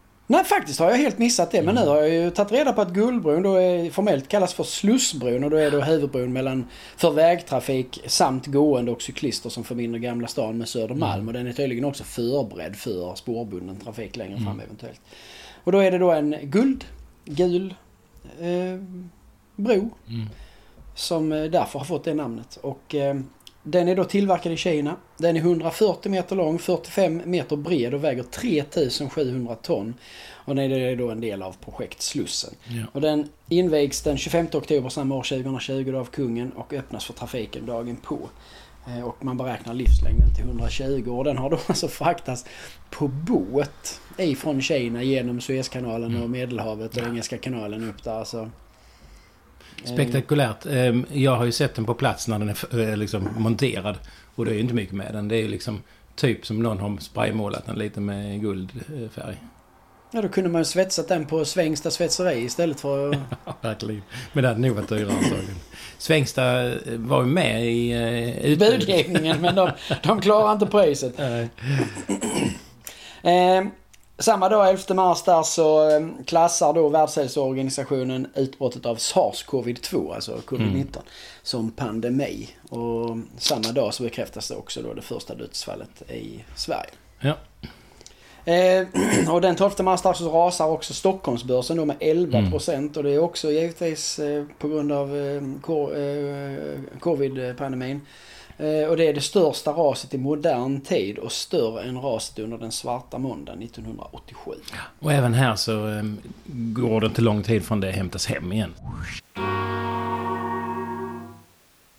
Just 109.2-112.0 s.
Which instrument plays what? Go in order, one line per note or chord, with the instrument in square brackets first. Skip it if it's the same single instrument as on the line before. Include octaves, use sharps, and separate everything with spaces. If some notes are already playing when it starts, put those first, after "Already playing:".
[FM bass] G2 [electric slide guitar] E3 A#3 [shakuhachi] F#4 [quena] A#5